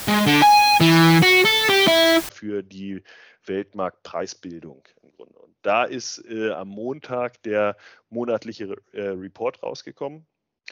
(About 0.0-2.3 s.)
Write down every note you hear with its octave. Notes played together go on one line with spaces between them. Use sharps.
G#3
D3
G#5
E3
F#4
A4
G4
E4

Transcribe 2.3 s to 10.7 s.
für die Weltmarktpreisbildung. Und da ist äh, am Montag der monatliche äh, Report rausgekommen